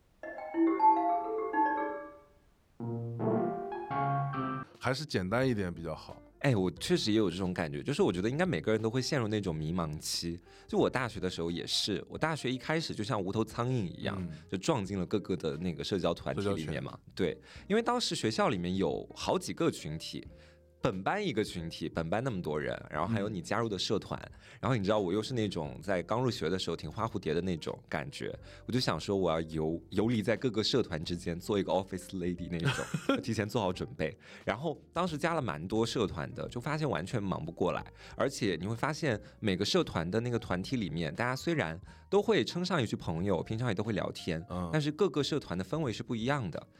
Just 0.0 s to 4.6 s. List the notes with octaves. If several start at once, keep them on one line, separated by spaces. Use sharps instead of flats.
D#5
G5
E4
G4
A5
F5
G#4
A4
G4
D#4
D5
G#4
A#2
A#2 E3 G3 A3 A#3
F4 G4
G#5
C#2 C#3 F5 G5 C#6
C#2 C3 D6 E6 G6